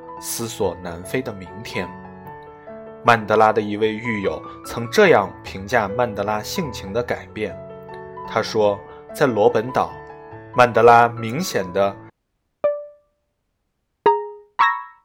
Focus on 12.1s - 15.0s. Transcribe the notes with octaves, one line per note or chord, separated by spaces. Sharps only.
D5
G#4 A#5
A#5 B5 C#6 E6 G#6 A#6